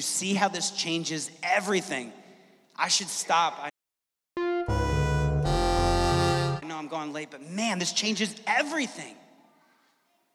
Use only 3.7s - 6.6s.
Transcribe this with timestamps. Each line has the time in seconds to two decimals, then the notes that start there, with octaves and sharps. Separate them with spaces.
4.37 F4
4.68 C#2 G#2 B4
4.92 D3
5.45 F1 F3 G4
5.77 E1 F2
6.11 C#3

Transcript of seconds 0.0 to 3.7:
see how this changes everything? I should stop. I